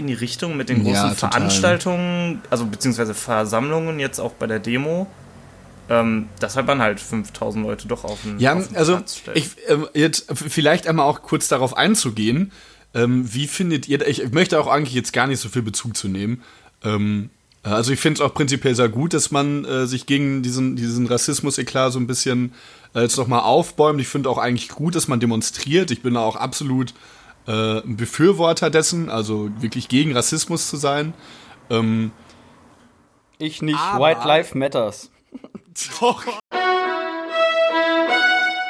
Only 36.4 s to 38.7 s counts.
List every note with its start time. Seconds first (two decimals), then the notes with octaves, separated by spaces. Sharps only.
36.53 F#4
36.87 E4
37.30 E5
37.71 E4
38.09 F#5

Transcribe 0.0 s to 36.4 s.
in die Richtung mit den großen Ja. Veranstaltungen, also beziehungsweise Versammlungen jetzt auch bei der Demo. Ähm, dass halt man halt 5000 Leute doch auf den, Ja, auf den also Platz stellt. ich ähm, jetzt vielleicht einmal auch kurz darauf einzugehen. Ähm, wie findet ihr? Ich, ich möchte auch eigentlich jetzt gar nicht so viel Bezug zu nehmen. Ähm, also ich finde es auch prinzipiell sehr gut, dass man äh, sich gegen diesen diesen Rassismus-Eklat so ein bisschen äh, jetzt nochmal aufbäumt. Ich finde auch eigentlich gut, dass man demonstriert. Ich bin da auch absolut äh, ein Befürworter dessen, also wirklich gegen Rassismus zu sein. Ähm, Ich nicht. Aber- White Life Matters. doch,